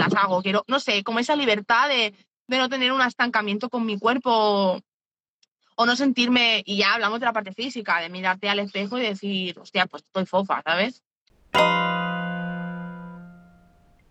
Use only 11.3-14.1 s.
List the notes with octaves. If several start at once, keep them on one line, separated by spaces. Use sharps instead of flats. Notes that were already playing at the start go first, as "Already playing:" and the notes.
F3 G3 D#4 B4 D#5 F5 C6 D#6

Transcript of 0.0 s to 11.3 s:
las hago, quiero, no sé, como esa libertad de, de no tener un estancamiento con mi cuerpo o no sentirme, y ya hablamos de la parte física, de mirarte al espejo y decir, hostia, pues estoy fofa, ¿sabes?